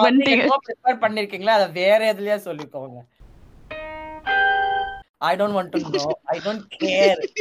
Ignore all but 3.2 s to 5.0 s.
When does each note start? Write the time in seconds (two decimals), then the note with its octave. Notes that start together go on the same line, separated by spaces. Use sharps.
3.71 D#4
4.27 G4 G#4 B4 G6